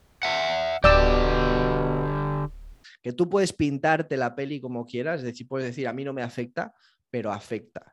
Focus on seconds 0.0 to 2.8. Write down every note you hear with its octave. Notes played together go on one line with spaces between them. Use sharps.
E5 F#5
D1 B2 D3 G4 D5 E6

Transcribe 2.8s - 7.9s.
que tú puedes pintarte la peli como quieras, es decir, puedes decir a mí no me afecta, pero afecta.